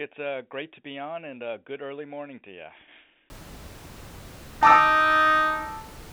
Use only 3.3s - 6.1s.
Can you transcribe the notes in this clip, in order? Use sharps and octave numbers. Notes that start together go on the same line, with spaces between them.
D#4 A5 D6 E6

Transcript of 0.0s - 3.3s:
It's uh, great to be on, and uh, good early morning to you.